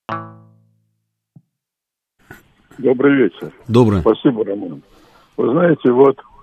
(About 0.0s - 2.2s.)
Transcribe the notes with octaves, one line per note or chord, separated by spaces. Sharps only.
A2 E3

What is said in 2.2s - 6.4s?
Добрый вечер. Добрый. Спасибо, Роман. Вы знаете, вот